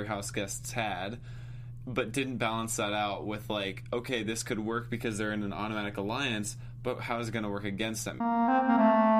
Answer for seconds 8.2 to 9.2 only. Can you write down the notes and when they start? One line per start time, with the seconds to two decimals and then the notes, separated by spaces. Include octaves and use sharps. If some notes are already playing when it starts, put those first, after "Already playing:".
Already playing: A#3
8.48 C4
8.68 A#3
8.78 A3